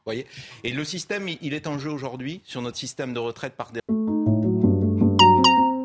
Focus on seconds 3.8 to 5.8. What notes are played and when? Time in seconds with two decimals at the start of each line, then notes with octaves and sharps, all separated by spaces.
3.89 A3
4.07 D#4
4.26 A2
4.44 F#3
4.63 G2
4.82 A3
5.01 G2
5.19 F#3 A#5
5.38 C4
5.44 A#5
5.57 C4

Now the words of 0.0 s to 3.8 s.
Voyez? Et le système, il est en jeu aujourd'hui sur notre système de retraite par des